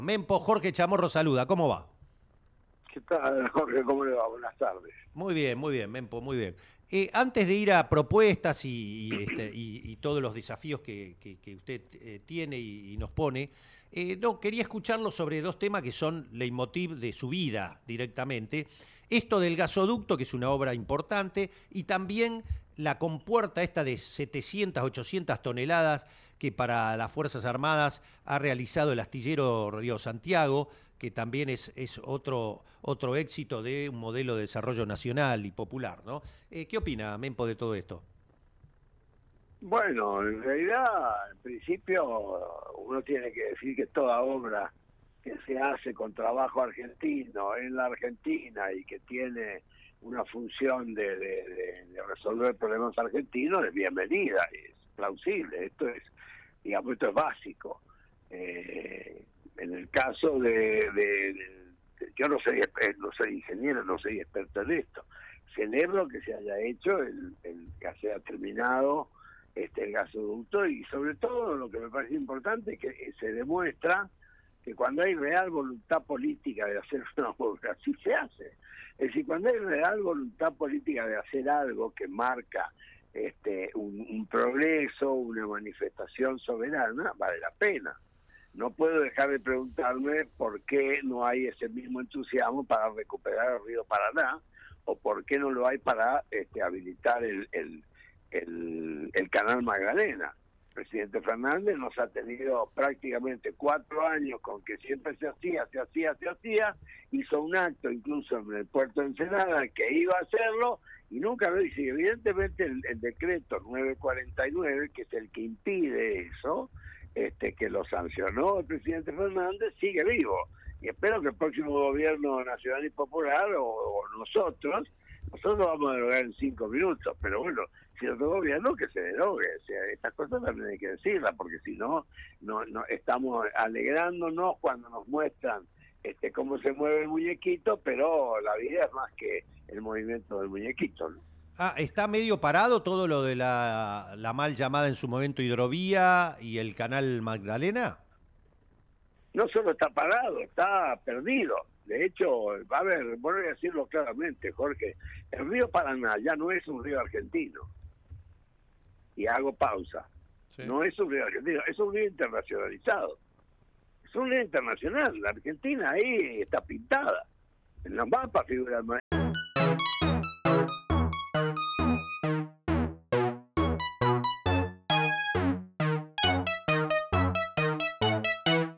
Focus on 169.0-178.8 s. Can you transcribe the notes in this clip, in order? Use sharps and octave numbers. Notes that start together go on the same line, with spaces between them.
E2 G#6
F#6
C#3 E3 E6
C#6
B5
C#6
E2 D#6
E6
C#3 E3 E6
D#6
E2 C#6
C#6
D#3 F#6
D#6
E2
D#3
E2
B2
E2 C#6
B5
B2 B5
B5
F#2 A5
D#3 G#5
F#2
D#3
G#5
F#2 F#5
E5
D#3 D#5
D#5
F#2 E5
E5
D#3 D#5
E5
A2 F#5
E5
E3 F#5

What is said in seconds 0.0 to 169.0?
Mempo, Jorge Chamorro saluda, ¿cómo va? ¿Qué tal, Jorge? ¿Cómo le va? Buenas tardes. Muy bien, muy bien, Mempo, muy bien. Eh, antes de ir a propuestas y, este, todos los desafíos que, usted eh, tiene y, nos pone, eh, no, quería escucharlo sobre dos temas que son leitmotiv de su vida directamente. Esto del gasoducto, que es una obra importante, y también la compuerta esta de 700, 800 toneladas que para las Fuerzas Armadas ha realizado el astillero Río Santiago, que también es, es otro, otro éxito de un modelo de desarrollo nacional y popular. ¿no? Eh, ¿Qué opina Mempo de todo esto? Bueno, en realidad, en principio, uno tiene que decir que toda obra que se hace con trabajo argentino en la Argentina y que tiene una función de, resolver problemas argentinos es bienvenida, es plausible, esto es, digamos, esto es básico. Eh, en el caso de, yo no soy no soy ingeniero, no soy experto en esto. Celebro que se haya hecho, el, el que se haya terminado este el gasoducto y sobre todo lo que me parece importante es que se demuestra que cuando hay real voluntad política de hacer una obra, así se hace. Es decir, cuando hay real voluntad política de hacer algo que marca este, un, progreso, una manifestación soberana, vale la pena. No puedo dejar de preguntarme por qué no hay ese mismo entusiasmo para recuperar el río Paraná o por qué no lo hay para este, habilitar el, el, el canal Magdalena presidente Fernández nos ha tenido prácticamente cuatro años con que siempre se hacía, se hacía, se hacía, hizo un acto incluso en el puerto de Ensenada que iba a hacerlo y nunca lo hizo. evidentemente el, decreto 949, que es el que impide eso, este que lo sancionó el presidente Fernández, sigue vivo. Y espero que el próximo gobierno nacional y popular o nosotros nosotros vamos a derogar en cinco minutos, pero bueno, si otro gobierno que se derogue. O sea, estas cosas también hay que decirlas, porque si no, no, no estamos alegrándonos cuando nos muestran este cómo se mueve el muñequito, pero la vida es más que el movimiento del muñequito. Ah, está medio parado todo lo de la, la mal llamada en su momento hidrovía y el canal Magdalena. No solo está parado, está perdido. De hecho, va a ver, voy a decirlo claramente, Jorge, el río Paraná ya no es un río argentino. Y hago pausa. No es un río argentino, es un río internacionalizado. Es un río internacional. La Argentina ahí está pintada. En los mapas figura,